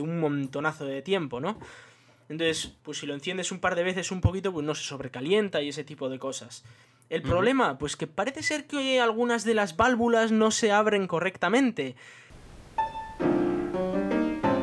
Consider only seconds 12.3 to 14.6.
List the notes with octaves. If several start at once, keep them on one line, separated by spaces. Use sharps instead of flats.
A5
C2 A#2 D3 F3 D#4 F4
F#3
G3 D4
A#3 D#4
A#1 G#2 C4 C#4 A5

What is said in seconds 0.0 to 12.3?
un montonazo de tiempo, ¿no? Entonces, pues si lo enciendes un par de veces un poquito, pues no se sobrecalienta y ese tipo de cosas. El problema, pues que parece ser que algunas de las válvulas no se abren correctamente.